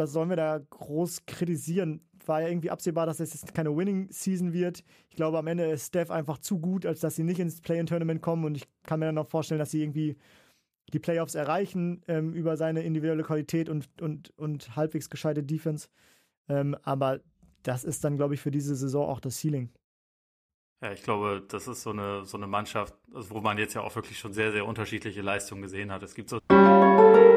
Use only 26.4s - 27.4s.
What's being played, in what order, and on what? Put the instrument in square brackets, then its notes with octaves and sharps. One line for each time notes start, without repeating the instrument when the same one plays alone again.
[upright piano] G3 [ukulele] C#4
[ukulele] F4
C#5
A4
A#4